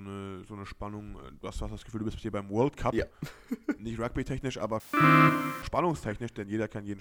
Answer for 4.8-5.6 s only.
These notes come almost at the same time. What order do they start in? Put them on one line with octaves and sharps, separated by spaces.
D4 E4 D#3 C4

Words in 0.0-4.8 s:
eine, so eine Spannung, äh, du hast, das Gefühl, du bist hier beim World Cup. Ja. Nicht rugby-technisch, aber